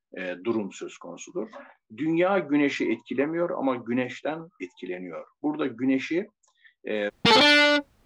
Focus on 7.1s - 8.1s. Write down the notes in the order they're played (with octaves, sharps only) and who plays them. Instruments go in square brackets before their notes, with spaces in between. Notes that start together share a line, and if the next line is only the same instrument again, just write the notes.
[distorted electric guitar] A#3
A4
C4
D4